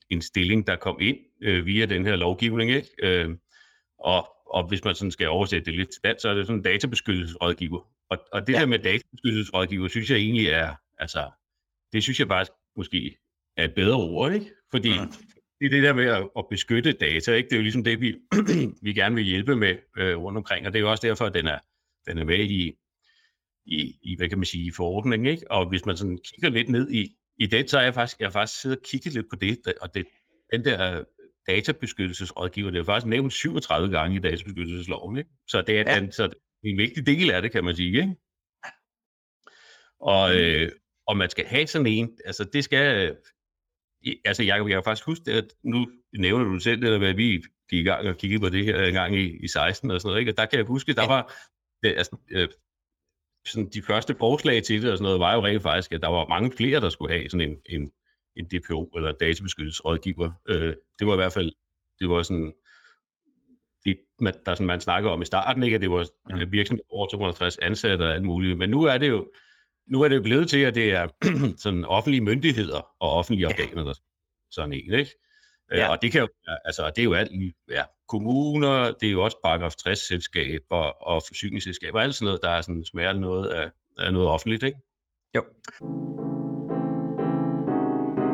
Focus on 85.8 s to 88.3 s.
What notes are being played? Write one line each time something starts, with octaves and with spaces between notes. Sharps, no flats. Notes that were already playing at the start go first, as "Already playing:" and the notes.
Already playing: C#3 E3 A3 C4
C#3 E3 A3 C4
C#3 E3 A3 C4
C#3 E3 A3 C4
C3 D#3 G#3 C#4 F#4
C3 D#3 G#3 C#4 F#4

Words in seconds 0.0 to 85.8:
en stilling, der kom ind øh, via den her lovgivning, ikke? Øh, og, og hvis man sådan skal oversætte det lidt til så er det sådan en databeskyttelsesrådgiver. Og, og det ja. der med databeskyttelsesrådgiver, synes jeg egentlig er, altså, det synes jeg faktisk måske er et bedre ord, ikke? Fordi ja. det er det der med at, at beskytte data, ikke? Det er jo ligesom det, vi, vi gerne vil hjælpe med øh, rundt omkring, og det er jo også derfor, at den er, den er med i, i, i, hvad kan man sige, i forordningen, ikke? Og hvis man sådan kigger lidt ned i, i det, så er jeg faktisk, jeg har faktisk siddet og kigget lidt på det, og det, den der databeskyttelsesrådgiver, det er faktisk nævnt 37 gange i databeskyttelsesloven, ikke? Så det er, ja. den, så det er en vigtig del af det, kan man sige, ikke? Og, øh, og man skal have sådan en, altså det skal, altså jeg, jeg kan faktisk huske, at nu nævner du selv det, at vi gik i gang og kiggede på det her en gang i, i 16 og sådan noget, ikke? og der kan jeg huske, der var det, altså, øh, sådan de første forslag til det og sådan noget, var jo rent faktisk, at der var mange flere, der skulle have sådan en, en, en DPO eller databeskyttelsesrådgiver. Øh, det var i hvert fald, det var sådan, det, man, der sådan, man snakker om i starten, ikke? at det var ja. virksomhed over 250 ansatte og alt muligt, men nu er det jo, nu er det jo blevet til, at det er sådan offentlige myndigheder og offentlige organer, der sådan en, ikke? Øh, ja. Og det kan jo, altså, det er jo alt i ja, kommuner, det er jo også paragraf 60 selskaber og forsyningsselskaber, alt sådan noget, der er sådan smager noget af, af noget offentligt, ikke? Jo.